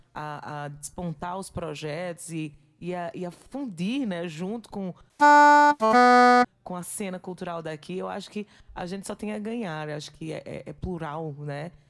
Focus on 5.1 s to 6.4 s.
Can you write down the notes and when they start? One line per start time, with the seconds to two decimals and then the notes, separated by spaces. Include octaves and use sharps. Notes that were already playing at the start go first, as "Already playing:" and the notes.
5.21 D4
5.81 A3
5.92 B3